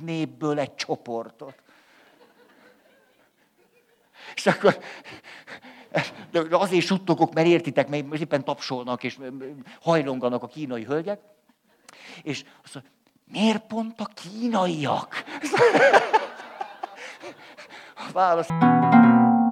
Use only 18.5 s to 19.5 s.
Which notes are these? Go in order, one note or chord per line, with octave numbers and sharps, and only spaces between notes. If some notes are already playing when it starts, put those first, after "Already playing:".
Already playing: E3
B2 B3 C#4
B2
A#3 C4
B2